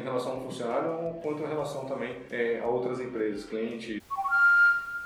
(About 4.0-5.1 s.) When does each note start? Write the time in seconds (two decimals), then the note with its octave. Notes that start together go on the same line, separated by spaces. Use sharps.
4.11 C#6
4.17 G5
4.24 C#6
4.30 F6